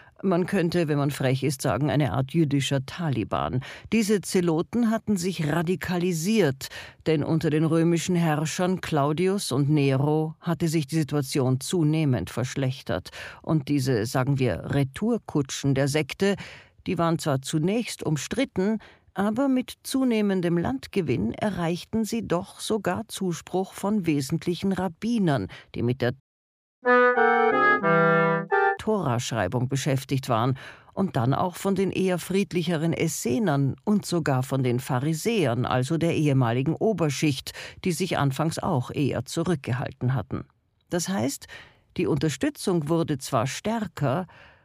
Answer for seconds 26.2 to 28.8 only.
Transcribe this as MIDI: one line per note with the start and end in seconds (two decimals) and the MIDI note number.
26.86 27.10 59
27.16 27.47 58
27.16 27.47 69
27.16 27.47 78
27.16 27.47 79
27.51 27.74 38
27.51 27.74 60
27.51 27.74 68
27.51 27.74 80
27.83 28.39 52
27.83 28.39 55
28.52 28.70 67
28.52 28.70 68
28.52 28.70 70
28.52 28.70 79
28.52 28.70 81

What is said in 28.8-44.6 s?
Toraschreibung beschäftigt waren und dann auch von den eher friedlicheren Essenern und sogar von den Pharisäern, also der ehemaligen Oberschicht, die sich anfangs auch eher zurückgehalten hatten. Das heißt, die Unterstützung wurde zwar stärker,